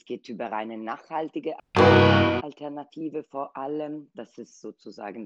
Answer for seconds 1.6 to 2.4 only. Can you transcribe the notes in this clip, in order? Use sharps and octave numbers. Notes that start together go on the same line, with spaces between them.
G2 B2 E3 A#3 E4 F#4